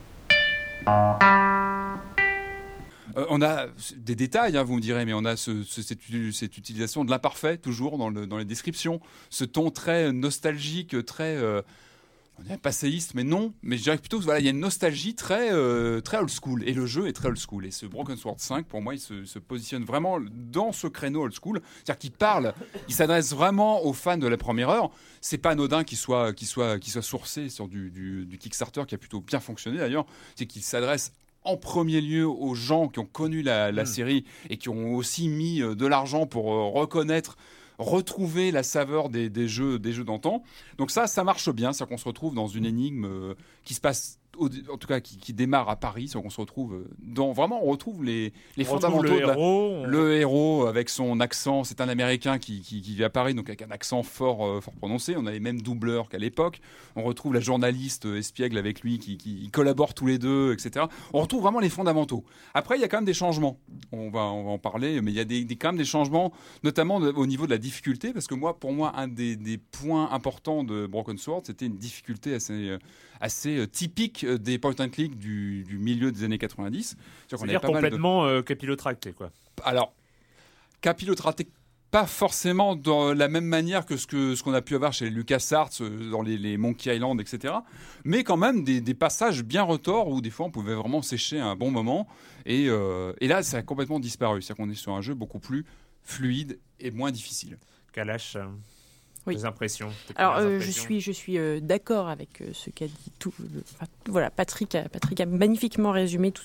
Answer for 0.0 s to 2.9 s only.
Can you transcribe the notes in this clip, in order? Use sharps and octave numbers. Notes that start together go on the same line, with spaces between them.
D5
G#2
G3
G4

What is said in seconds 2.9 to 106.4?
Euh, on a des détails, hein, vous me direz, mais on a ce, ce- cette, utilisation de l'imparfait toujours dans, le, dans les descriptions, ce ton très nostalgique, très euh, on dirait passéiste, mais non. Mais je dirais plutôt, voilà, il y a une nostalgie très euh, très old school, et le jeu est très old school. Et ce Broken Sword 5, pour moi, il se, se positionne vraiment dans ce créneau old school, c'est-à-dire qu'il parle, il s'adresse vraiment aux fans de la première heure. C'est pas anodin qu'il soit qu'il soit qu'il soit sourcé sur du, du, du Kickstarter qui a plutôt bien fonctionné d'ailleurs. C'est qu'il s'adresse en premier lieu aux gens qui ont connu la, la Mm. série et qui ont aussi mis euh, de l'argent pour euh, reconnaître, retrouver la saveur des, des jeux, des jeux d'antan. Donc ça, ça marche bien, c'est qu'on se retrouve dans une énigme euh, qui se passe, au- en tout cas qui, qui démarre à Paris, qu'on se retrouve euh, dans vraiment, on retrouve les, les On retrouve fondamentaux le de la- héros. on- le héros avec son accent, c'est un Américain qui, qui, qui vit à Paris, donc avec un accent fort, euh, fort prononcé. On a les mêmes doubleurs qu'à l'époque. On retrouve la journaliste euh, espiègle avec lui qui, collaborent tous les deux, etc. On retrouve vraiment les fondamentaux. Après, il y a quand même des changements. On va, on va en parler, mais il y a des, des- quand même des changements, notamment de- au niveau de la difficulté, parce que moi, pour moi, un des, des points importants de Broken Sword, c'était une difficulté assez, assez typique euh, des point and click du, du milieu des années 90. C'est-à-dire mal de- complètement euh, capillotracté, quoi. alors, capillotracté pas forcément de la même manière que ce que ce qu'on a pu avoir chez LucasArts euh, dans les, les Monkey Island, etc. Mais quand même des, des passages bien retors où des fois on pouvait vraiment sécher à un bon moment. Et, euh, et là, ça a complètement disparu. C'est-à-dire qu'on est sur un jeu beaucoup plus fluide et moins difficile. Kalash, euh, Oui. tes impressions. tes Alors, euh, je suis, je suis euh, d'accord avec euh, ce qu'a dit tout. le- enfin, voilà, Patrick a, Patrick a magnifiquement résumé tout.